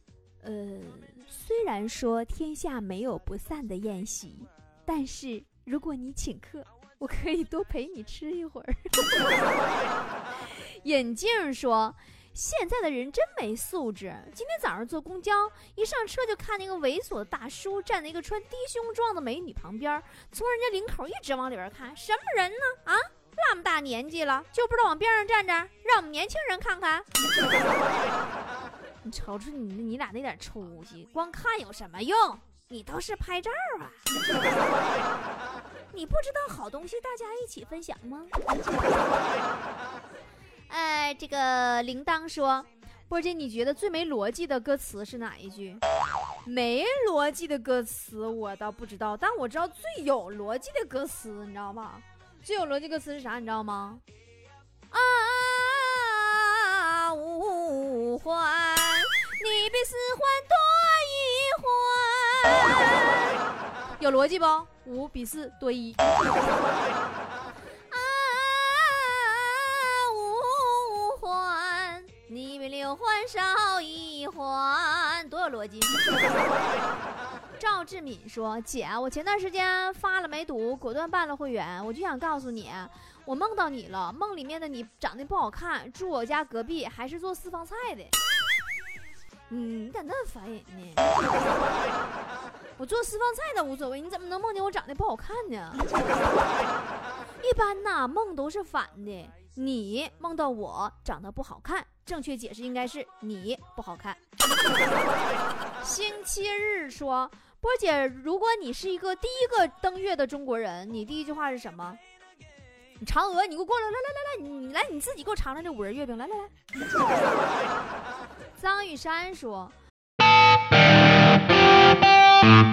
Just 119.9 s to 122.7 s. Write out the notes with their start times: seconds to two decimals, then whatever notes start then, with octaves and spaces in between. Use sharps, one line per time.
120.20 B4 A5
120.72 D#3 G3
121.49 F3 G4
122.03 G4
122.43 A2